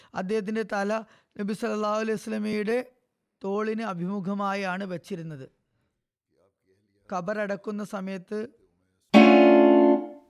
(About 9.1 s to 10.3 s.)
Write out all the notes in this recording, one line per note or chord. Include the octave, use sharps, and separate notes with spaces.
A3 C#4 D4 F4 F#5 G#5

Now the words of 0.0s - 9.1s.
അദ്ദേഹത്തിന്റെ തല നബി സല്ലാ അലൈഹി വസല്ലമയുടെ തോളിന് അഭിമുഖമായാണ് വച്ചിരുന്നത്. ഖബറടക്കുന്ന സമയത്ത്